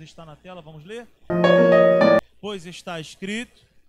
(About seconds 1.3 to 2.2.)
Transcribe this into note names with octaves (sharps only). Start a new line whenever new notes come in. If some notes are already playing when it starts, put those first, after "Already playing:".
Already playing: A2 F3 D#5
C#5
A#3
D#5
A2 D5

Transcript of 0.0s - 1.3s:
Está na tela, vamos ler?